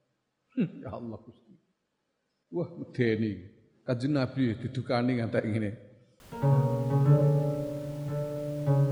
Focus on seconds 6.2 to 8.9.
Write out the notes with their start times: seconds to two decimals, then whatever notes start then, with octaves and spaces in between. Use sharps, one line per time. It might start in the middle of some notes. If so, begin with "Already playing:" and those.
6.32 A#3
6.42 C#3
6.51 B2
6.90 C#3
7.05 D3
7.20 D3
8.08 D3
8.66 C#3